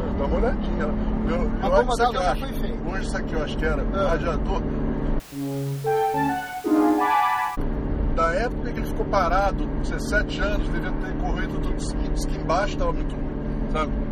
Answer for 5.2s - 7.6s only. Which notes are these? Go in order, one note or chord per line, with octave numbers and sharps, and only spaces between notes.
C#3
A4 G5
D2 C#4 A5
F#5
B3 D4 D#4 F4 G#4
F#5 G#5 A5 B5 D6